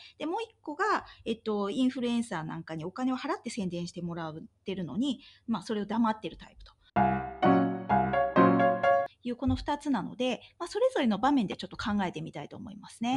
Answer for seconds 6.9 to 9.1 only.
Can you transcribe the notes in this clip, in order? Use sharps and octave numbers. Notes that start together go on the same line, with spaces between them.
C2 F5 G#5
A#2 F#3 C#4 D#5 F#5
C2 F5 G#5
C#5 F5
A#2 F#3 C#4 C5 D#5
C#5 F5
C#5 F5